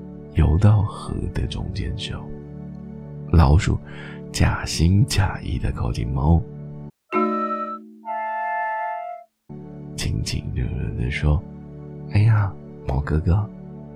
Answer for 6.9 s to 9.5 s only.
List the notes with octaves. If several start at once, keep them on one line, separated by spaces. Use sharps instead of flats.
A3 D#4 F#4 D5 D#5 E6
E5 F5 A5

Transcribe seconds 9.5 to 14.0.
亲亲热热的说：“哎呀，猫哥哥，